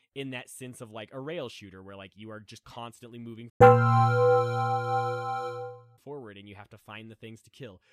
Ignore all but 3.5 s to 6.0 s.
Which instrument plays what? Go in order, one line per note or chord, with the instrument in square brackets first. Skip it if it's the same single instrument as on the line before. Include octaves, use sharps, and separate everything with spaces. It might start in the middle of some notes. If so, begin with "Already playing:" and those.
[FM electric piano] A#2 B4 G5 C6 E6 F6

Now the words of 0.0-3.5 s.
in that sense of like a rail shooter where like you are just constantly moving